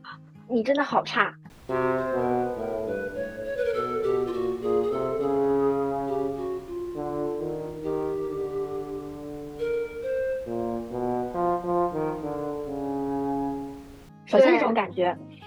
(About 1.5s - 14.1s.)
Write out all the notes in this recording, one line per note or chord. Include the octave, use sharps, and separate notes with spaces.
C3 F#4
C5
B2
A#4
B4
A2 A#4
G2 B4
A2 C#5
C#5
B4
A#4
B2 A4
B2 G4
F4
A#2 F#4
A#2 G#4
G#4
C3 A4
C#3 G#4
G4
F#4
F4
D3
D#3
D#3 G4
D3
A#4
C5
A#2
B2
F3
F3
D#3
D3
C#3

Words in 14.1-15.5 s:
首先这种感觉，